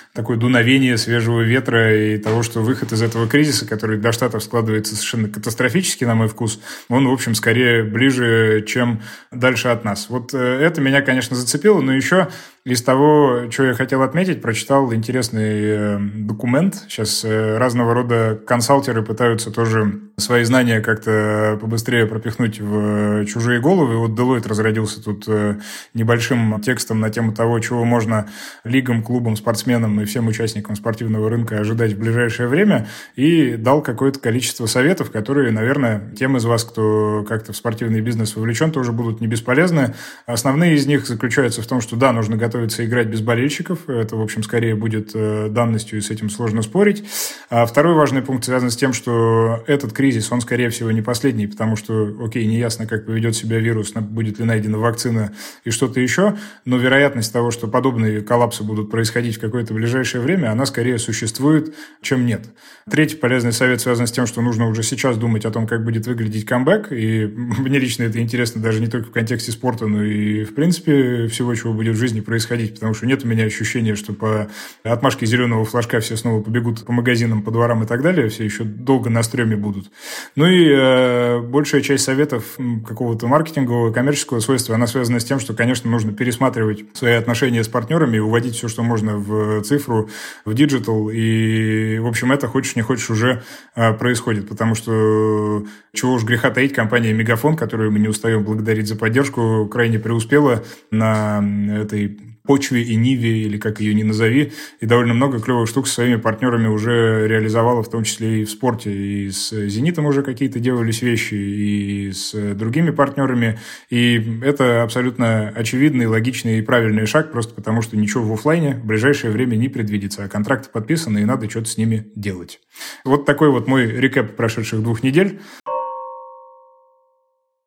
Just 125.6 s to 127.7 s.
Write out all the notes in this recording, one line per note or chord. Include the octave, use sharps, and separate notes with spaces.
C5 D5 A#5 C6 C#6